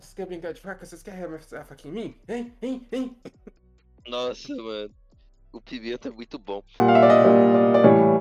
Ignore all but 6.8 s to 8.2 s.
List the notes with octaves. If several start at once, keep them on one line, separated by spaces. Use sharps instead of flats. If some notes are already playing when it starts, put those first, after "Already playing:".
Already playing: A#2 G3 F#5
F5
E5
D5
D#5
A#2 G3 D5
D5
D5
A2 E3 G3 C#5